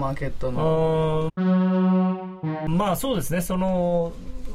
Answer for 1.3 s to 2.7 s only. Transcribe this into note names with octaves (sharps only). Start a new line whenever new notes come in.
F#3
D#3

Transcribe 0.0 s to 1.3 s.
マーケットの。